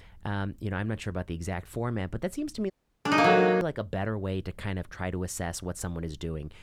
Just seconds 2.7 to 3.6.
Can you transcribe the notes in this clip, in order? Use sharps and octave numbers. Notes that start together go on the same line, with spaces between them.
D4
D#4
A#3
F#3